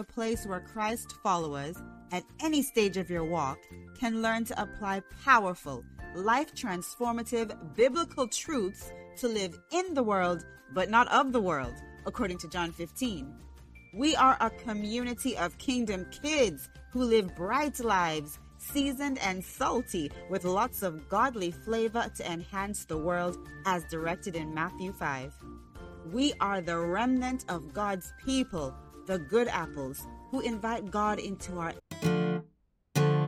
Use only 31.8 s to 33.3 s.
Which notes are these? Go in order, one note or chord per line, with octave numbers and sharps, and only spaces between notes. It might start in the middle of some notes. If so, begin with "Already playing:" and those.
E4
D3 F3 A3 D4
D3 F3 A3